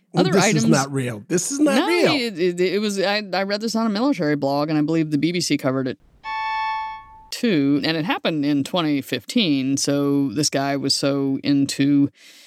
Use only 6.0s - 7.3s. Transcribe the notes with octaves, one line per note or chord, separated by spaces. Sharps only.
A5 C#6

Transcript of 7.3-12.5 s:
too. And it happened in 2015. So this guy was so into